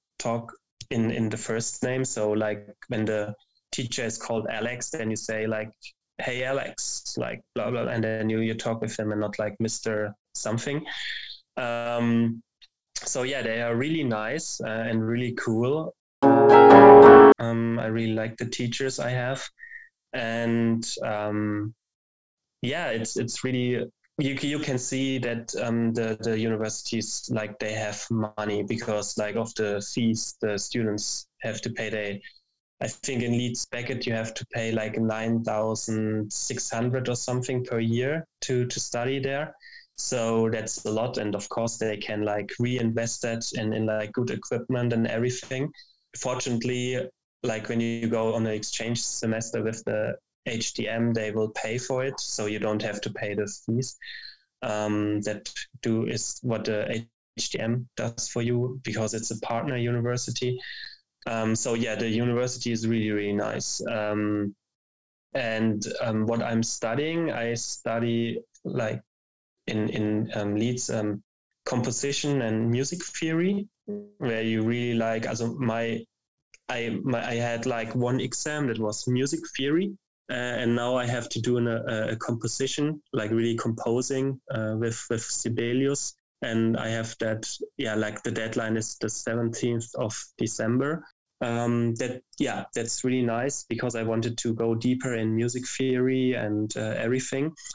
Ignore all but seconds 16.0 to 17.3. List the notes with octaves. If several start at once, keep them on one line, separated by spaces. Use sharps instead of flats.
A#2 C#3
A#4 E5 G5 G#5
A#2 C#3 G3 G4
A3 A#3 E4 F#4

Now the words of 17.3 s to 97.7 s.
Um, i really like the teachers i have. And um, yeah it's it's really you, you can see that um, the, the universities like they have money because like of the fees the students have to pay they I think in Leeds Beckett you have to pay like nine thousand six hundred or something per year to to study there. So that's a lot, and of course they can like reinvest that in in like good equipment and everything. Fortunately, like when you go on an exchange semester with the HDM, they will pay for it, so you don't have to pay the fees. Um, that do is what the HDM does for you because it's a partner university. Um, so yeah, the university is really really nice. Um, and um, what I'm studying, I study like in in um, Leeds um, composition and music theory, where you really like. Also my I my, I had like one exam that was music theory, uh, and now I have to do an, a, a, composition, like really composing uh, with with Sibelius, and I have that. Yeah, like the deadline is the seventeenth of December, Um, that yeah, that's really nice because I wanted to go deeper in music theory and uh, everything.